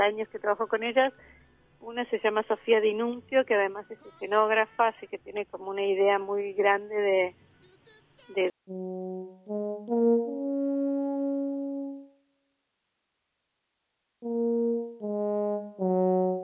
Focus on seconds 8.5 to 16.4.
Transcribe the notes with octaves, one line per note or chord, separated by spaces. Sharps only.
F#3
G#3
A#3
C#4
A#3
G#3
F#3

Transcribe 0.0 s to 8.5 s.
años que trabajo con ellas. Una se llama Sofía Dinuncio, que además es escenógrafa, así que tiene como una idea muy grande de, de,